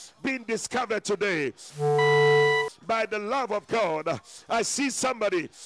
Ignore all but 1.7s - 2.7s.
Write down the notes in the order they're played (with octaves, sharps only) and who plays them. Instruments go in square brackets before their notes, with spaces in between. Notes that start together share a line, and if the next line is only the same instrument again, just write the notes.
[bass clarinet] D3
[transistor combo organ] B5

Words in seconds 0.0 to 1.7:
being discovered today